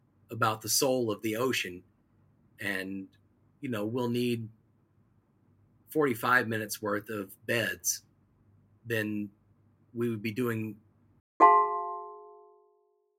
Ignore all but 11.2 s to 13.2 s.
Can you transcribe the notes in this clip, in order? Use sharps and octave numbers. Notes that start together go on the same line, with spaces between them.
F#4 G#4 F5 A5 C6